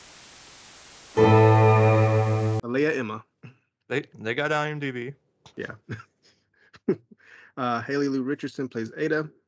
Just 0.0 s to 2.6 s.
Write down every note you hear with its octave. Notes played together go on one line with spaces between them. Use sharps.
A2 A4 B4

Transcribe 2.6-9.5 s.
Malea Emma. They they got IMDb. Yeah. uh, Haley Lu Richardson plays Ada,